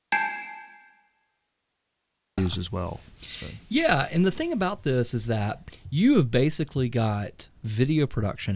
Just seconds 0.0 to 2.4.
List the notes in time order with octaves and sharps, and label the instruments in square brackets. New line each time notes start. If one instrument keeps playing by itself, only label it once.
[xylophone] G#5 A5 G6 G#6 C7 E7